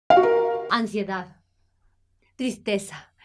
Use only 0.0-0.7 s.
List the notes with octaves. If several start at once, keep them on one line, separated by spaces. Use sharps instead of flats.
F5
F#4
A#4